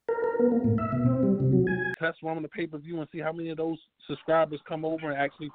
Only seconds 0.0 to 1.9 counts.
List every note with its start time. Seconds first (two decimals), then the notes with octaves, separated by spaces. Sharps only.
0.09 A#4
0.24 A#4
0.39 B3
0.52 A#3
0.64 A2
0.78 E5
0.92 B2
1.06 C4
1.23 G3
1.40 C3
1.53 F#3
1.67 G#5